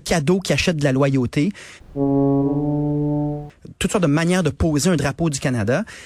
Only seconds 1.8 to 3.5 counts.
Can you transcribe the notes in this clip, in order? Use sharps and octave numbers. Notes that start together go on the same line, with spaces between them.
C#3
D3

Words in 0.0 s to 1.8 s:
cadeaux qui achètent de la loyauté,